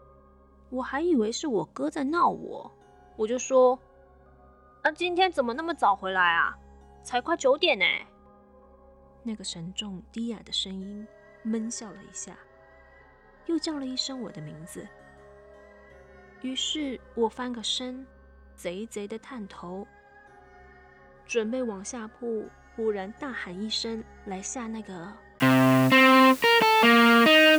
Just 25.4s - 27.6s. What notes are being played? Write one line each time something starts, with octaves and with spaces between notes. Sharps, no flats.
C3
C4
A#4
A4
A#3
D#4